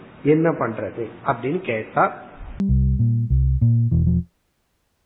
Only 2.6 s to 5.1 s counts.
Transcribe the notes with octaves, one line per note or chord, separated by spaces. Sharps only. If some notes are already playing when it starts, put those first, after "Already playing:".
Already playing: G3
C2
A#2
C2
A#2
E1 E3
F3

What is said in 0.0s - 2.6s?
என்ன பண்றது அப்படின்னு கேட்டா